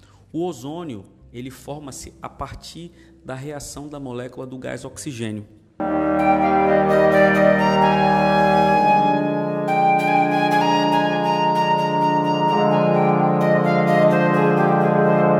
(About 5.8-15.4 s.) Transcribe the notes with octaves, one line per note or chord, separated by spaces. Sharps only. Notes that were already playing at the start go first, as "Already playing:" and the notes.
Already playing: D#2 D#3 G3
G5
F5
D#5
D#5
D5
D#5
A#5
G#5
D3 F3 G#3 D4
G5
G5
G#5
G5
G#5
G#5
A#5
G#5
A#5
A#5
A#5
A#5
A#5
D3 F3 G#3 A#5
G#5
G5
D#5
F5
D#5
C5
G#4
G4
G#4
C5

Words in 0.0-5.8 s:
O ozônio ele forma-se a partir da reação da molécula do gás oxigênio.